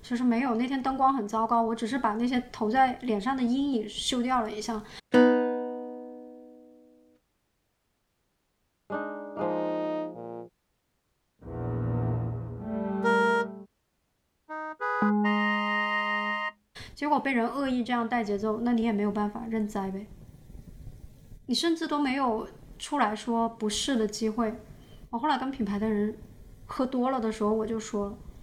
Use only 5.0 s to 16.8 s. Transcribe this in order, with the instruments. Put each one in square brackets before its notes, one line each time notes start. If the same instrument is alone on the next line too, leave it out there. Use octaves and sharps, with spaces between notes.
[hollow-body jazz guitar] B3 D#4
[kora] G#3 D4 D#4
[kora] F3 G#3 A#3 [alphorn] D#4
[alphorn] A#2
[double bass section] A#1 E2 A#2
G3 A3
[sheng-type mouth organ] A#4
[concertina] D#4
G#4 B4
[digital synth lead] G#3
[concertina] D#5 A#5 C6